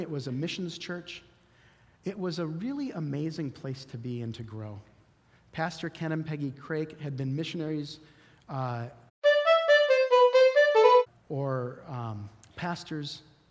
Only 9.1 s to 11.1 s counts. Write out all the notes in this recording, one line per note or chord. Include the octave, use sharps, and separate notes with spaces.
D5
E5
D5
C5
B4
C5
D5
A4
B4